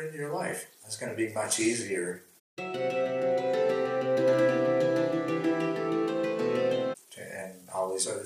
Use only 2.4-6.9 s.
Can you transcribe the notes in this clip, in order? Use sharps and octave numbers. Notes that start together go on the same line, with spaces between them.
F#3 E5
C3 F#5
C3 E5
C3
F#3
C3 B4
C4 A4
C4 G4
C3
C3
C3 E4
D4
C3
E4
B3 G4
E3
E3 E4
E3 D4
E3
E3 G4
E3 E4
E3 G4
A3 A4
A3
A3 C5
A3 B4
B2 A4
C4 A4
C4 C5